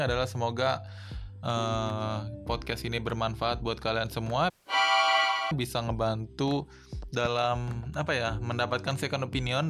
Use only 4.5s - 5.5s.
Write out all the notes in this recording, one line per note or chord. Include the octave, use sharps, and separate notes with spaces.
E5 G5 B5 C#6 D6 F6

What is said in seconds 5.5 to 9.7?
bisa ngebantu dalam apa ya mendapatkan second opinion